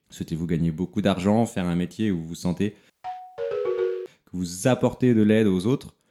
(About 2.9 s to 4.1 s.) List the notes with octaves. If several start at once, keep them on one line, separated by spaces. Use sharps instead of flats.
F#5 A#5
A#4 C#5
G#4 B4
F#4 A#4
F#4 A#4